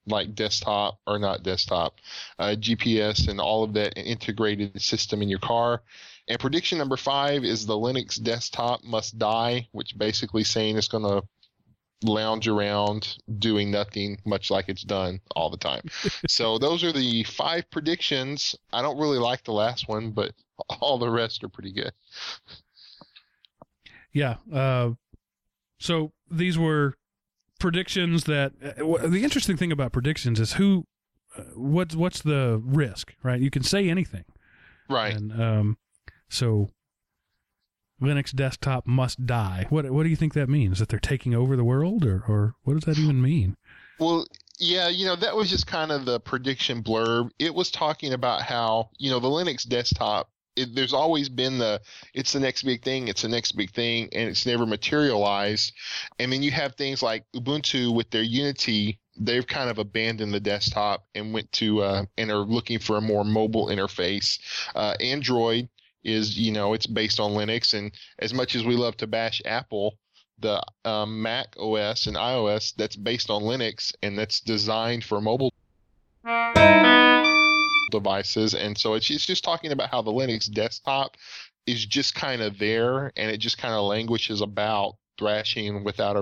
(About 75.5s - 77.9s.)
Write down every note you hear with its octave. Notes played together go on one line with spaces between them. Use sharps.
A#3
D#4 E4
B3
D6